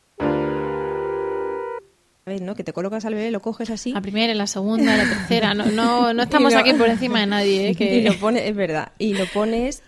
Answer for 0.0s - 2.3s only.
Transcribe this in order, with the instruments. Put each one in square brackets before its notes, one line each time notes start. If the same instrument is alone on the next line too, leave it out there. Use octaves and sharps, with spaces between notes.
[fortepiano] D2 D4 F4 [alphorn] G4 [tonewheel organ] A#4 B4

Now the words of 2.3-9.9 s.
vez, ¿no? Que te colocas al bebé, lo coges así La primera, la segunda, la tercera. No, no, no estamos lo- aquí por encima de nadie. ¿eh? Que... Y lo pones, es verdad, y lo pones